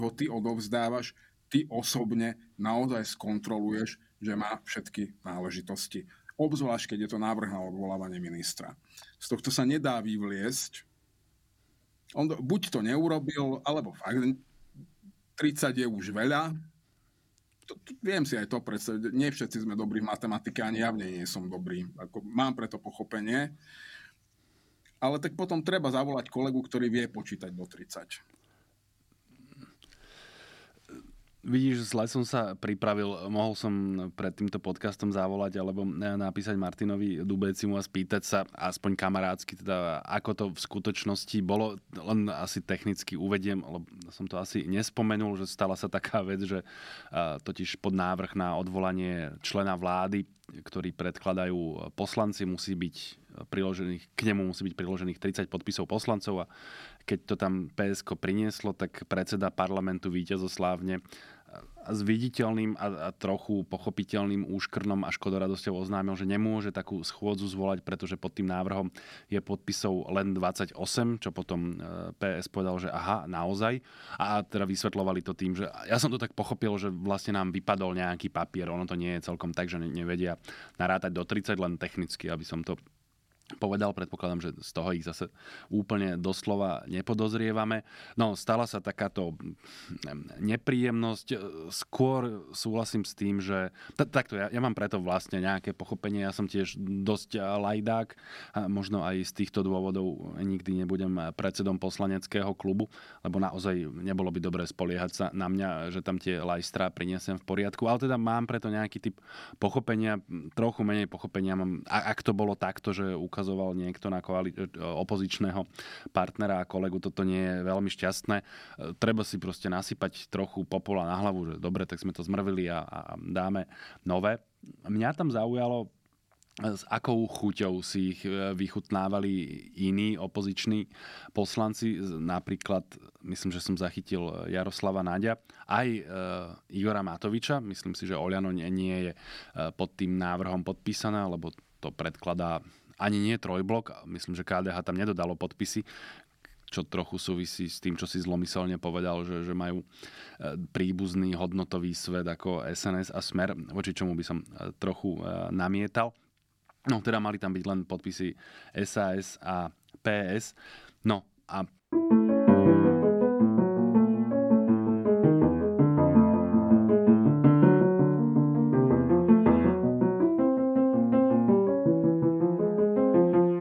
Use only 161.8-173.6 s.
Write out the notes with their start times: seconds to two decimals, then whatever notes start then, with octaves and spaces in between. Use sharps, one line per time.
161.92 E4
162.10 A3
162.29 C#4
162.48 G2
162.65 E3
162.84 B3
163.02 G#3
163.21 B3
163.40 A2
163.58 F#3
163.76 A#2
163.94 A3
164.13 A#2
164.31 C#4
164.50 A3
164.68 A2
164.86 A3
165.05 G#3
165.23 D#3
165.41 E2
165.61 G#3
165.79 D3
165.97 F2
166.15 A3
166.33 F2
166.52 A2
166.70 A2
166.89 G#3
167.07 A2
167.25 D3
167.44 D3
167.62 F#3
167.81 F#3
167.99 D3
168.17 A#3
168.36 D3
168.54 A#3
168.73 C3
168.90 E2
169.09 F3
169.28 A3
169.46 E2
169.64 F#3
169.83 B2
170.01 F#3
170.20 E4
170.38 C4
170.57 C4
170.76 C4
170.93 A#2
171.12 C4
171.30 A#2
171.48 G3
171.67 C#4
171.85 E3
172.04 E3
172.22 E3
172.40 F3
172.59 G#3
172.78 G#3
172.96 C4
173.14 F3
173.33 F3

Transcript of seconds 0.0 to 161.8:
ho ty odovzdávaš, ty osobne naozaj skontroluješ, že má všetky náležitosti. Obzvlášť, keď je to návrh na odvolávanie ministra. Z tohto sa nedá vyvliesť. On buď to neurobil, alebo fakt 30 je už veľa, to, to, viem si aj to predstaviť. Nie všetci sme dobrí v matematike, ani javne nie som dobrý. Ako, mám preto pochopenie. Ale tak potom treba zavolať kolegu, ktorý vie počítať do 30. Vidíš, zle som sa pripravil, mohol som pred týmto podcastom zavolať alebo napísať Martinovi Dubecimu a spýtať sa aspoň kamarádsky, teda ako to v skutočnosti bolo, len asi technicky uvediem, lebo som to asi nespomenul, že stala sa taká vec, že totiž pod návrh na odvolanie člena vlády, ktorý predkladajú poslanci, musí byť priložených, k nemu musí byť priložených 30 podpisov poslancov a keď to tam PSK prinieslo, tak predseda parlamentu víťazoslávne s viditeľným a, a trochu pochopiteľným úškrnom a škodoradosťou oznámil, že nemôže takú schôdzu zvolať, pretože pod tým návrhom je podpisov len 28, čo potom e, PS povedal, že aha, naozaj. A teda vysvetlovali to tým, že ja som to tak pochopil, že vlastne nám vypadol nejaký papier, ono to nie je celkom tak, že nevedia narátať do 30, len technicky, aby som to povedal, predpokladám, že z toho ich zase úplne doslova nepodozrievame. No, stala sa takáto nepríjemnosť. Skôr súhlasím s tým, že... Takto, ja, ja mám preto vlastne nejaké pochopenie. Ja som tiež dosť lajdák a možno aj z týchto dôvodov nikdy nebudem predsedom poslaneckého klubu, lebo naozaj nebolo by dobre spoliehať sa na mňa, že tam tie lajstra priniesem v poriadku. Ale teda mám preto nejaký typ pochopenia, trochu menej pochopenia mám, ak to bolo takto, že ukazoval niekto na koali- opozičného partnera a kolegu, toto nie je veľmi šťastné. Treba si proste nasypať trochu popola na hlavu, že dobre, tak sme to zmrvili a, a dáme nové. Mňa tam zaujalo, s akou chuťou si ich e, vychutnávali iní opoziční poslanci. Napríklad, myslím, že som zachytil Jaroslava Náďa, aj e, Igora Matoviča. Myslím si, že Oliano nie, nie je e, pod tým návrhom podpísané, lebo to predkladá ani nie trojblok, myslím, že KDH tam nedodalo podpisy, čo trochu súvisí s tým, čo si zlomyselne povedal, že, že majú e, príbuzný hodnotový svet ako SNS a Smer, voči čomu by som e, trochu e, namietal. No teda mali tam byť len podpisy SAS a PS. No a